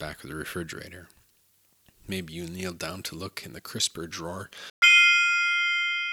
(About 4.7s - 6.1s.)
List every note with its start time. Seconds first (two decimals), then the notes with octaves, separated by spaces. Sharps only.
4.82 F6 C7 D#7 G7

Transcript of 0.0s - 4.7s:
back of the refrigerator. Maybe you kneel down to look in the crisper drawer